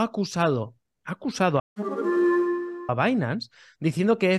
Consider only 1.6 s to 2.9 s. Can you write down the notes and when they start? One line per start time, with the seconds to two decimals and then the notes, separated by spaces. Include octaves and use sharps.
1.77 G#3
1.83 G4
1.90 C#4
1.96 A#4
2.03 F4